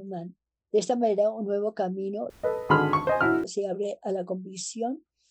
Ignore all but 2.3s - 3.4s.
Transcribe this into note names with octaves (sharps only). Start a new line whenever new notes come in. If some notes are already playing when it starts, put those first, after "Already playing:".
A4 B4 D#5
G#1 D3 G#4 B5 C6 F6
C#6
C5 D#5 G#5
A2 E4 F#4 F6